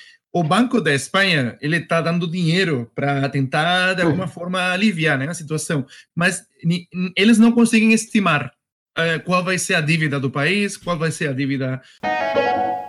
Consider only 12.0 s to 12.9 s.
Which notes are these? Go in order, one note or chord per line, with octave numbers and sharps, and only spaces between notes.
D#4 F#5
C#4 E5
C#4 C#5
F#5
F#5
G#5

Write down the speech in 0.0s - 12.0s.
o Banco da Espanha ele está dando dinheiro para tentar de alguma forma aliviar né, a situação, mas eles não conseguem estimar uh, qual vai ser a dívida do país, qual vai ser a dívida